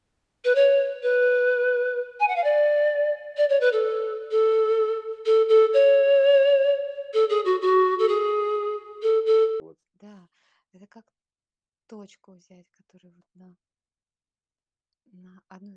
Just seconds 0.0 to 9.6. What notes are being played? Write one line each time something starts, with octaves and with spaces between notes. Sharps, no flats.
B4
C#5
B4
G#5
F#5
F5
D5
D5
C#5
B4
A4
A4
A4
A4
C#5
A4
G#4
F#4
F#4
A4
G#4
A4
A4